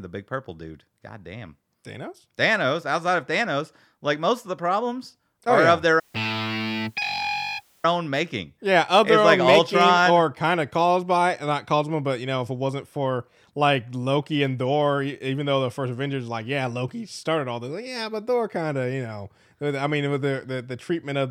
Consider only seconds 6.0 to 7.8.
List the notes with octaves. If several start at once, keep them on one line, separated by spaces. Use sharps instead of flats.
A2
G5 G#5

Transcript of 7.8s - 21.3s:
own making. Yeah, other It's like like making Ultron. or kind of caused by, not caused by, but you know, if it wasn't for like Loki and Thor, even though the first Avengers, like, yeah, Loki started all this, like, yeah, but Thor kind of, you know, I mean, with the, the the treatment of